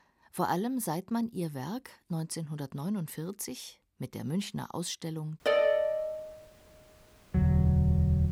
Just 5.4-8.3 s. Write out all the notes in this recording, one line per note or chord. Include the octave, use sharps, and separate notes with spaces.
A4 D5 D#5
E1 D2 F#3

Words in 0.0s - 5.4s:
vor allem seit man ihr Werk 1949 mit der Münchner Ausstellung